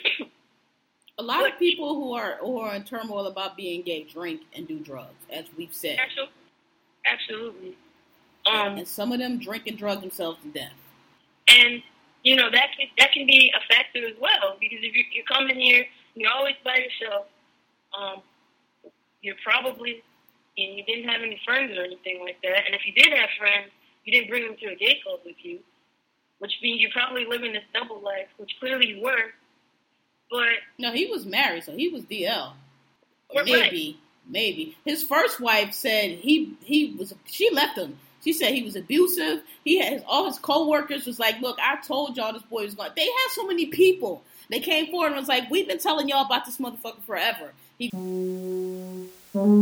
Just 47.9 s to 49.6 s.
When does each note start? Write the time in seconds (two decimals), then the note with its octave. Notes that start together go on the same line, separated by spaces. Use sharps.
47.93 F#3
49.34 G3
49.44 G#3